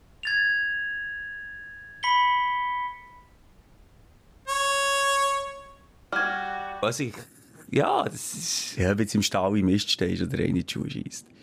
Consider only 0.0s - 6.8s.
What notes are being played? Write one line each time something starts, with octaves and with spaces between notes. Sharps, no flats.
G#6 A6 F7
B5 B6 C#7 G7
C#5
G3 F#4 F6 G#6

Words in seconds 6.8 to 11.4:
Also ich, ja, das ist... Ja, wenn du im Stall im Mist stehst oder die Schuhe schießt.